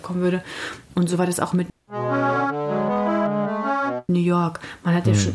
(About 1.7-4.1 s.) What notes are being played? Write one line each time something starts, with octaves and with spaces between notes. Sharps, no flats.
B2 G#3
C#4
D3
D3
F#3 G#3
B3
E4
D3
A3
C#4
B2